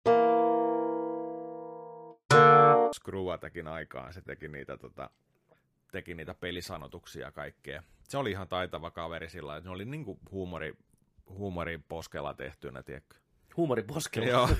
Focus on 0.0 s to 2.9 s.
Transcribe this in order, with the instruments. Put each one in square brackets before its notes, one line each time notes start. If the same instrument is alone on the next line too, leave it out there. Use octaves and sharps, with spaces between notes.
[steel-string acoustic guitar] E3 A#3
[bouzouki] D3 [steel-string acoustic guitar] A#3 F#4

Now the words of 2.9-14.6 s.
Screwatekin aikaan, se teki niitä, tota, teki niitä pelisanotuksia ja kaikkea. Se oli ihan taitava kaveri sillä että ne oli niinku huumori, huumorin poskella tehtynä, tiedätkö? Huumori poskella. Joo,